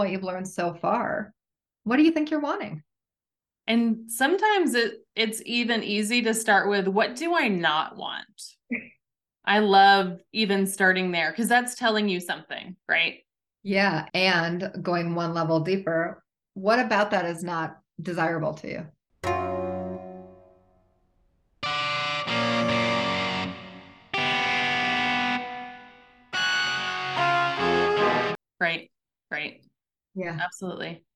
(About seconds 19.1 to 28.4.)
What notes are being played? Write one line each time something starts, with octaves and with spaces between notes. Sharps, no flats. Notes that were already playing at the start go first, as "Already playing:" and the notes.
F#2 F4
D5 F#5
A#2 F3 A#3 C#4 D5
F#2 A#3
B3 G4
F#4 G#4 F#6
C#3 F4
F2 F#4 G#4 A4
D#2 B2 E3 G3 G#3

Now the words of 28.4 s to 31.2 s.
Right right yeah. Absolutely.